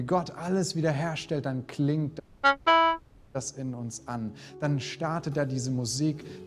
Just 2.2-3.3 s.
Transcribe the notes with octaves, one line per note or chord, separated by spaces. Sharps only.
C#4
E4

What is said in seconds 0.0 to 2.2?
Gott alles wiederherstellt, dann klingt